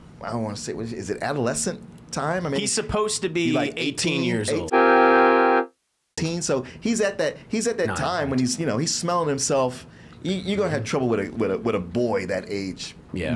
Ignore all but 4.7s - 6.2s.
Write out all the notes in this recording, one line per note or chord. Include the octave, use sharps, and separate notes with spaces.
C4 F4 G4 A#4 G5 G#5